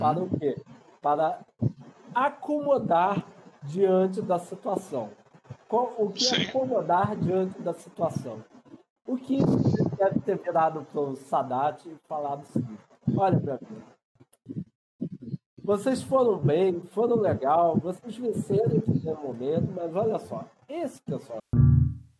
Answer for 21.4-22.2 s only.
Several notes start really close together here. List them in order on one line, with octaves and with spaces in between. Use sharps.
A#2 C#3 E2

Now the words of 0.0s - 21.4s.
Para o quê? Para acomodar diante da situação. O que é acomodar diante da situação? O que deve ter virado para o Sadat e falado o seguinte: olha, meu amigo, vocês foram bem, foram legal, vocês venceram em primeiro momento, mas olha só, esse pessoal